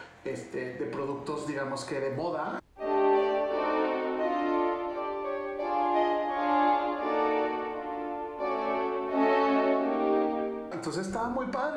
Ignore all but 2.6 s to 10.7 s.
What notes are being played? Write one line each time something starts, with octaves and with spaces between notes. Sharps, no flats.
A3 D4 G4 D#5
D5
C4 D#4 F#4 A4 D5
D4 F4 A4 D#5
D4 G4 D5
C#5
D4 F4 G#4 D5
D#5
D4 F4 G#4 C#5
A#3 D#4 F#4 A4 D5
D4 F4 A4
A3 C#4 F#4 A4 D5
A3 C#4 F#4 A4 D#5
A#3 D#4 G4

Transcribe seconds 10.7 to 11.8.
Entonces estaba muy padre.